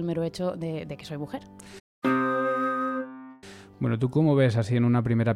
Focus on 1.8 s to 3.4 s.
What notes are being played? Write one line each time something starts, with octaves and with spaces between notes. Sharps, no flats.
C3 C4 C5 D#6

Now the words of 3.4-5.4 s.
Bueno, ¿tú cómo ves así en una primera